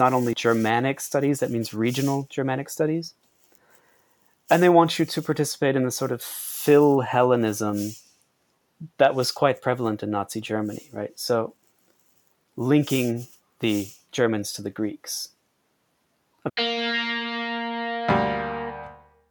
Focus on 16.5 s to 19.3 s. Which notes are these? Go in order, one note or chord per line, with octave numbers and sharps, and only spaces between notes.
A#3
D2 G3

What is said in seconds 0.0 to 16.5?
not only Germanic studies, that means regional Germanic studies. And they want you to participate in the sort of Philhellenism that was quite prevalent in Nazi Germany, right? So linking the Germans to the Greeks, a